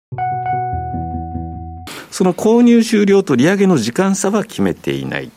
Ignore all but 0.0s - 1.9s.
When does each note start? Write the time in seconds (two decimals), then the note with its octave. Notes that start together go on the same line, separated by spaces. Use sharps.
0.12 B2
0.18 F#5
0.32 B2
0.46 F#5
0.53 B2
0.73 E2
0.94 E2
1.14 E2
1.34 E2
1.55 E2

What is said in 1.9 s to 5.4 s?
その購入終了と利上げの時間差は決めていない。